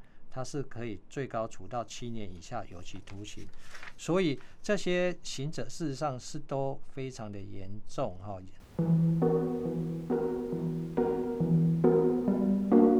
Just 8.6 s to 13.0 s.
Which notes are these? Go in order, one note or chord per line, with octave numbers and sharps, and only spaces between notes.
E3
B3 F#4 A#4
E3
B3 F#4 A#4
E3
B3 F#4 A#4
E3
B3 F#4 A#4
G3
A#3 D4 F#4 A#4